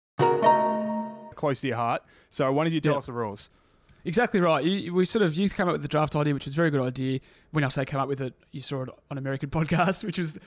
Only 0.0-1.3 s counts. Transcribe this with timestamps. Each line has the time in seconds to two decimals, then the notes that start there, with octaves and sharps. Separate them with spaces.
0.19 C#3 F#4 A#4
0.42 A3 D#5 A#5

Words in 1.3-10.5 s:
close to your heart. So why don't you tell Yeah. us the rules? Exactly right. You, we sort of you came up with the draft idea, which was a very good idea. When I say came up with it, you saw it on American podcast, which was